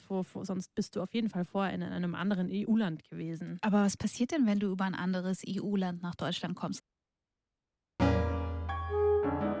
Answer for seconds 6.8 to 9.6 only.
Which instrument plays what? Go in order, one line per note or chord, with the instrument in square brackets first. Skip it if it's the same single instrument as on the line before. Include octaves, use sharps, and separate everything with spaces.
[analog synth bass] E2 [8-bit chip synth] A2 F#3 C#4 [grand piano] A#3 B4 D5
[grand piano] G5 C#6 G#6
[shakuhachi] G#4
[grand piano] F2 D3 [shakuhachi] C#4
[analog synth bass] G#3 [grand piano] B3 E4 D5 [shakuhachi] D#4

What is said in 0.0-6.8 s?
Vor, vor, sonst bist du auf jeden Fall vorher in einem anderen EU-Land gewesen. Aber was passiert denn, wenn du über ein anderes EU EU-Land nach Deutschland kommst.